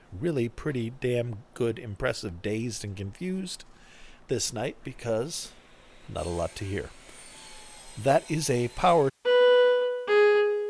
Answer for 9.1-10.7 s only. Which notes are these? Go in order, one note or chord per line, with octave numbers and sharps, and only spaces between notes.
B4
G#4